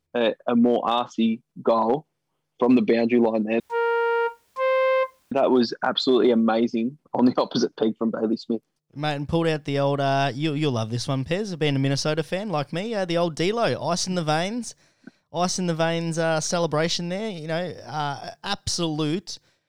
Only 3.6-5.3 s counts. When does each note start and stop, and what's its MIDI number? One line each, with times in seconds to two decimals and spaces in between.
3.71 4.26 70
4.58 5.03 72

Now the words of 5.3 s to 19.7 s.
That was absolutely amazing on the opposite peak from Bailey Smith. Mate, and pulled out the old, uh, you, you'll love this one, Pez, being a Minnesota fan like me, uh, the old D'Lo, ice in the veins, ice in the veins uh, celebration there, you know, uh, absolute